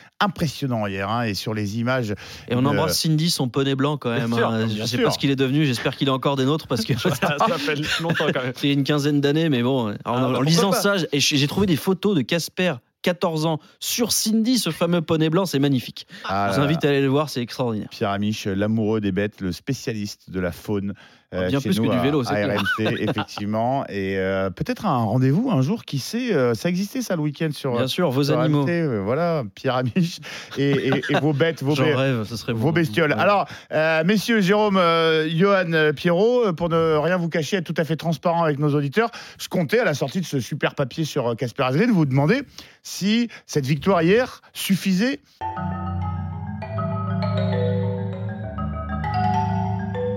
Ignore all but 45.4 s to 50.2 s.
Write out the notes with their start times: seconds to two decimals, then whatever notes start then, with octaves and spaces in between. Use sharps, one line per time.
45.41 F#2 A5
45.57 D#3 F#3
45.71 F#2
45.86 D#3 F#3
46.02 A2 G#5
46.17 G#3
46.32 A2
46.47 G#3
46.62 G#2 E5
46.77 D#3 F#3
46.92 G#2
47.07 D#3 F#3
47.22 G#2 D#5
47.38 F#3 C#5
47.52 G#2 B4
47.68 F#3
47.83 A2
47.98 G#3
48.13 A2 C#5
48.29 G#3
48.44 D#2
48.58 D#3 G#3
48.73 D#2
48.89 D#3 G#3
49.04 G#2 G#5
49.14 F#3 F#5
49.24 G#5
49.34 G#2 A5
49.49 F#3
49.65 A2
49.79 G#3
49.95 A2 B4